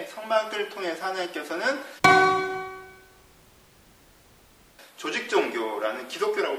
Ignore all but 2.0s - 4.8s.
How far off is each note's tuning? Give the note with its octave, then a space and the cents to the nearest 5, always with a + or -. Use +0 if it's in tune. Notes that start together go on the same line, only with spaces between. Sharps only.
F#4 +35